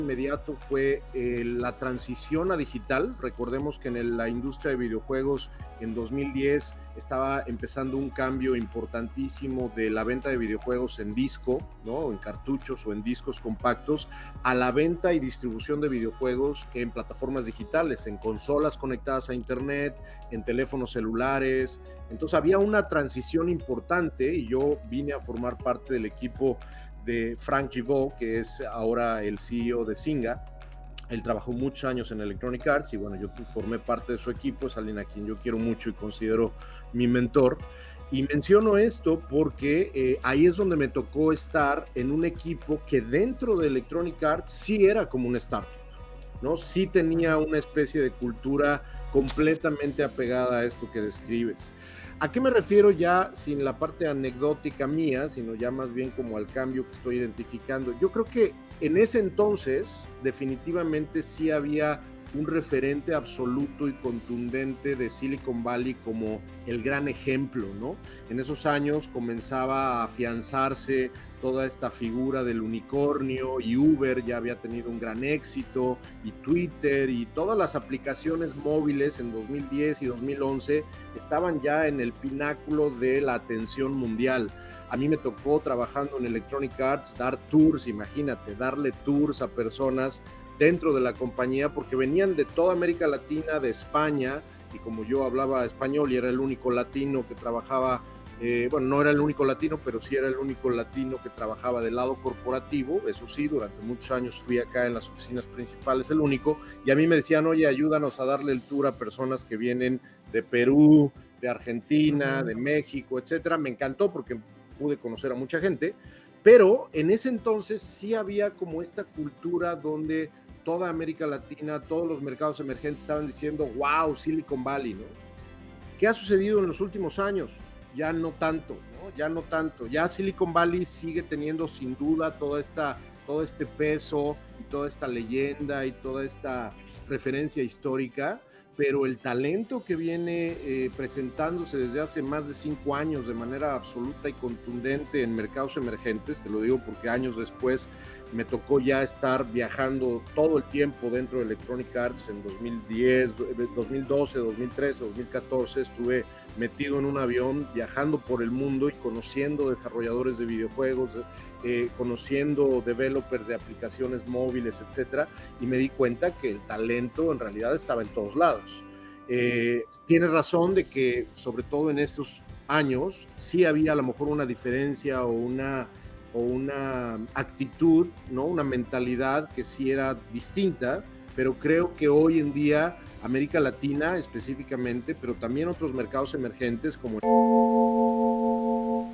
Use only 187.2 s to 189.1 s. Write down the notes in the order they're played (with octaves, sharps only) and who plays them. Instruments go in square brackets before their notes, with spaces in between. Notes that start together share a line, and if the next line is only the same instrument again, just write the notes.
[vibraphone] A#3 A4 C5 F5 A5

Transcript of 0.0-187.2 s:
inmediato fue eh, la transición a digital. Recordemos que en la industria de videojuegos en 2010 estaba empezando un cambio importantísimo de la venta de videojuegos en disco, ¿no? en cartuchos o en discos compactos, a la venta y distribución de videojuegos en plataformas digitales, en consolas conectadas a Internet, en teléfonos celulares. Entonces había una transición importante y yo vine a formar parte del equipo de Frank Giveau, que es ahora el CEO de Singa, él trabajó muchos años en Electronic Arts y bueno, yo formé parte de su equipo, es alguien a quien yo quiero mucho y considero mi mentor. Y menciono esto porque eh, ahí es donde me tocó estar en un equipo que dentro de Electronic Arts sí era como un startup, ¿no? Sí tenía una especie de cultura completamente apegada a esto que describes. ¿A qué me refiero ya sin la parte anecdótica mía, sino ya más bien como al cambio que estoy identificando? Yo creo que en ese entonces, definitivamente sí había un referente absoluto y contundente de Silicon Valley como el gran ejemplo, ¿no? En esos años comenzaba a afianzarse toda esta figura del unicornio y Uber ya había tenido un gran éxito y Twitter y todas las aplicaciones móviles en 2010 y 2011 estaban ya en el pináculo de la atención mundial. A mí me tocó trabajando en Electronic Arts dar tours, imagínate, darle tours a personas dentro de la compañía porque venían de toda América Latina, de España, y como yo hablaba español y era el único latino que trabajaba, eh, bueno, no era el único latino, pero sí era el único latino que trabajaba del lado corporativo, eso sí, durante muchos años fui acá en las oficinas principales, el único, y a mí me decían, oye, ayúdanos a darle el tour a personas que vienen de Perú, de Argentina, de México, etcétera. Me encantó porque pude conocer a mucha gente, pero en ese entonces sí había como esta cultura donde toda América Latina, todos los mercados emergentes estaban diciendo, wow, Silicon Valley, ¿no? ¿Qué ha sucedido en los últimos años? Ya no tanto, ¿no? Ya no tanto. Ya Silicon Valley sigue teniendo sin duda toda esta, todo este peso y toda esta leyenda y toda esta referencia histórica, pero el talento que viene eh, presentándose desde hace más de cinco años de manera absoluta y contundente en mercados emergentes, te lo digo porque años después me tocó ya estar viajando todo el tiempo dentro de Electronic Arts en 2010, 2012, 2013, 2014. Estuve metido en un avión viajando por el mundo y conociendo desarrolladores de videojuegos, eh, conociendo developers de aplicaciones móviles, etcétera, y me di cuenta que el talento en realidad estaba en todos lados. Eh, tiene razón de que, sobre todo en esos años, sí había a lo mejor una diferencia o una o una actitud, ¿no? una mentalidad que sí era distinta, pero creo que hoy en día América Latina específicamente, pero también otros mercados emergentes como